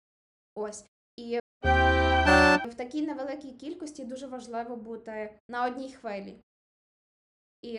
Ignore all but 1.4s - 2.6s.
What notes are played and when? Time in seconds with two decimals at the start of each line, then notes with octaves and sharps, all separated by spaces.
1.65 D#2 C4 E4 G4 G5
2.26 F#3 D4 A5